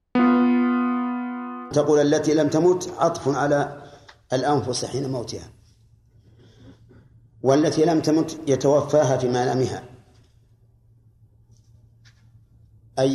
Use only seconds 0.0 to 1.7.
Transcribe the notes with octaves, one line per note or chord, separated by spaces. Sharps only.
B3 F4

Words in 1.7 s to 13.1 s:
تقول التي لم تمت عطف على الأنفس حين موتها. والتي لم تمت يتوفاها في منامها أي